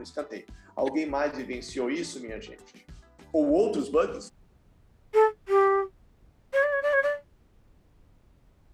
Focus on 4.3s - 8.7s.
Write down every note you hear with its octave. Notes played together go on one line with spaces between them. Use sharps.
A4
G4
C#5
D5
C#5
D5
C#5
D5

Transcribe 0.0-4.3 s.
escanteio. Alguém mais vivenciou isso, minha gente? Ou outros bugs?